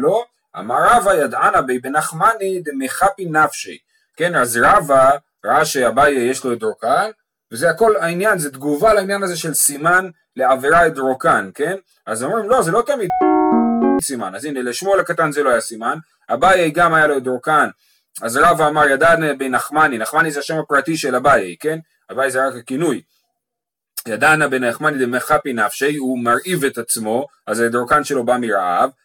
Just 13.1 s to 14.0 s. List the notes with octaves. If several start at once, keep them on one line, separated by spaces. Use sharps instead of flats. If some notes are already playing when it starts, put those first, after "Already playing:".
Already playing: F#5
D#4 F#4
A#3
C#4 F#4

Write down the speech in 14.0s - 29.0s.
סימן, אז הנה לשמואל הקטן זה לא היה סימן, אביי גם היה לו דורקן, אז רבא אמר ידענה בנחמני, נחמני. זה השם הפרטי של אביי, כן? אביי זה רק הכינוי. ידענה בנחמני דמחפי נפשי, הוא מרעיב את עצמו, אז הדורקן שלו בא מרעב,